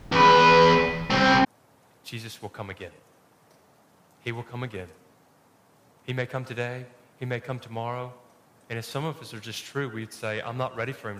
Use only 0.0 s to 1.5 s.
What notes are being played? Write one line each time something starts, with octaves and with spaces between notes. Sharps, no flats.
E2 B4
C2 C4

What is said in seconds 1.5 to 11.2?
Jesus will come again. He will come again. He may come today, he may come tomorrow, and if some of us are just true, we'd say, I'm not ready for him